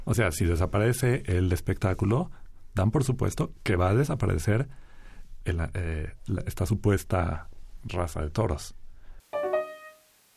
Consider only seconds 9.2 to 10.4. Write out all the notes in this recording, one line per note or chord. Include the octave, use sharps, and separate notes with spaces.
D5
F#4
D#5